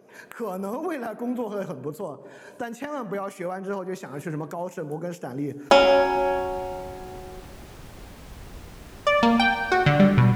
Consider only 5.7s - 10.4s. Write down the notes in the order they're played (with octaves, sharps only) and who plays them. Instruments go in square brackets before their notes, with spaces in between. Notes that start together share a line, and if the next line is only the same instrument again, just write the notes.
[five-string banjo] F#3 C#4
[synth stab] D5
A#3
G5
F#4
D3
G3
B2